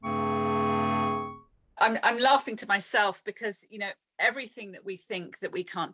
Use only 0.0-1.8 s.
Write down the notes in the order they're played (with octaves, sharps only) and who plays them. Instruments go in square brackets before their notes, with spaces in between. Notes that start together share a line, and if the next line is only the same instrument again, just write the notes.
[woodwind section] G2 C#3 A3 C4 G#4 C#6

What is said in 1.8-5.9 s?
I'm I'm laughing to myself because you know everything that we think that we can't